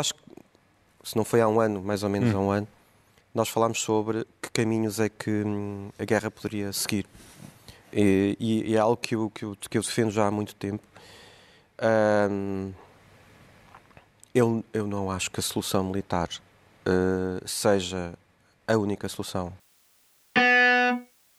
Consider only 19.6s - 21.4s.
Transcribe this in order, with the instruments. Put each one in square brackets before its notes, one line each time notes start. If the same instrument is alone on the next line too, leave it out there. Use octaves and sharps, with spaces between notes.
[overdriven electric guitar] B3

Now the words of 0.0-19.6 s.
acho que, se não foi há um ano, mais ou menos há um ano, nós falámos sobre que caminhos é que hum, a guerra poderia seguir. E, e- e é algo que eu, que, eu, que eu defendo já há muito tempo. Hum, eu, eu não acho que a solução militar eh, seja a única solução.